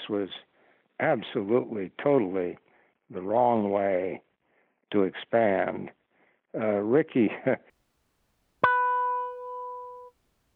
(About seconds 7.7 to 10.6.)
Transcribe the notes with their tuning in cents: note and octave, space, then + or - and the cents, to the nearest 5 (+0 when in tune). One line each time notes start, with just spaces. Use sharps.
B4 +10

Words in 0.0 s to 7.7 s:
was absolutely, totally the wrong way to expand. Uh, Rickey